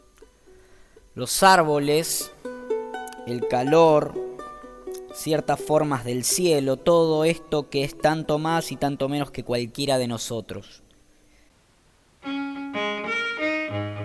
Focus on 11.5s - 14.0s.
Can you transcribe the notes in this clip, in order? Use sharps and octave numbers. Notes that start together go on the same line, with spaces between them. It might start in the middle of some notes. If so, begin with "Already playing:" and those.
C#4
G#3
A#4
D#4
G#2